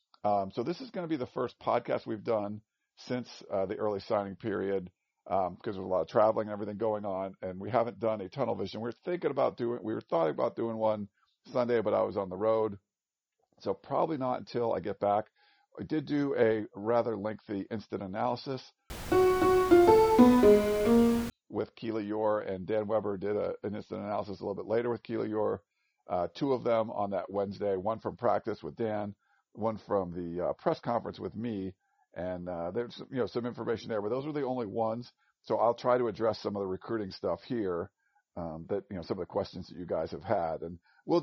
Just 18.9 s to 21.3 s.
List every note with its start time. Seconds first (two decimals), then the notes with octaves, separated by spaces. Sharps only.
19.12 F#4
19.42 F#4
19.71 F4
19.87 A4
20.18 B3
20.43 G#3
20.85 A#3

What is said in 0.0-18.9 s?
Um, so this is going to be the first podcast we've done since uh, the early signing period because um, there's a lot of traveling and everything going on, and we haven't done a tunnel vision. We are thinking about doing, we were thought about doing one Sunday, but I was on the road, so probably not until I get back. I did do a rather lengthy instant analysis